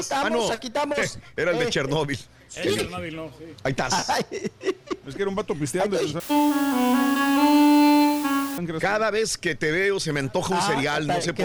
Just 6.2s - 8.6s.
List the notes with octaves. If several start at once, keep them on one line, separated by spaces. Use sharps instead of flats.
D4
C#4
B3
C#4
C#4
D4
C#4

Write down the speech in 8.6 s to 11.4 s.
Cada vez que te veo se me antoja un Ah, cereal, no ¿qué sé tal?